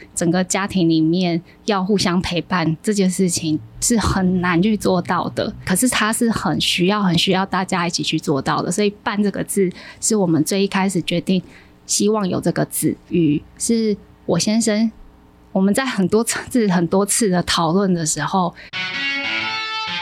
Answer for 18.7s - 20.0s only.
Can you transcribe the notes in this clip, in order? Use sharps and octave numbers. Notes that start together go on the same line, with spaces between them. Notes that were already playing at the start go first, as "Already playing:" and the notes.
F#3
C#4
A2
A4
F3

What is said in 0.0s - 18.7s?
整个家庭里面要互相陪伴这件事情是很难去做到的。可是他是很需要、很需要大家一起去做到的。所以“伴”这个字是我们最一开始决定希望有这个字。语是我先生。我们在很多次、很多次的讨论的时候，